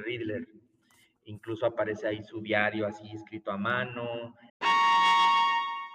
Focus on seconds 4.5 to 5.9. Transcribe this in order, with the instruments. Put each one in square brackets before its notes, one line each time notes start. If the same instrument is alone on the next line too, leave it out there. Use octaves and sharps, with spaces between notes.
[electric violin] A#5 [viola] C#6